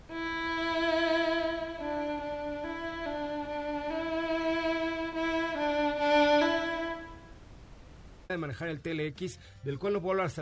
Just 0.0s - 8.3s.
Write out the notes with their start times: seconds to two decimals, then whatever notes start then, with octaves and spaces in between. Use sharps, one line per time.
0.12 E4
1.80 D4
2.22 D4
2.64 E4
3.06 D4
3.48 D4
3.90 E4
5.15 E4
5.58 D4
5.99 D4
6.41 E4